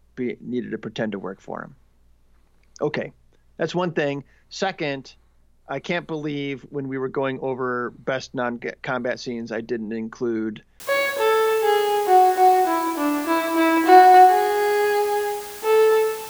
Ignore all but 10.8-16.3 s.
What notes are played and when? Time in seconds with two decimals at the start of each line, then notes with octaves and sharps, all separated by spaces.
10.89 C#5
11.19 A4
11.63 G#4
12.07 F#4
12.38 F#4
12.67 E4
12.98 D4
13.27 E4
13.56 E4
13.86 F#4
14.30 G#4
15.64 A4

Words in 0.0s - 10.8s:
be, needed to pretend to work for him. Okay, that's one thing. Second, I can't believe when we were going over best non-combat scenes, I didn't include